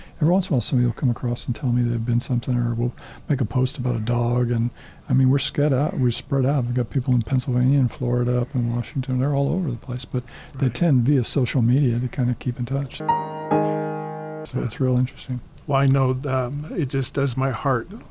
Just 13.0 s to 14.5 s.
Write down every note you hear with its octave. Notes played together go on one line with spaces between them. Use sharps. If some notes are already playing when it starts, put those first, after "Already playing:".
Already playing: D#3 G#3
A#5
D#3 G#3 G#5